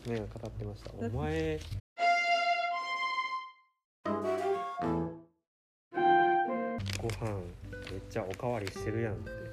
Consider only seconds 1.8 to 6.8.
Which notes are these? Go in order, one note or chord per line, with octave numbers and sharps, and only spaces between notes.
F5
C6
G2 G#3 E4 D#5 C6
F#4 E5
G4 F5
C#6
E2 A2 E3 A5
F4 G5
A#3 C5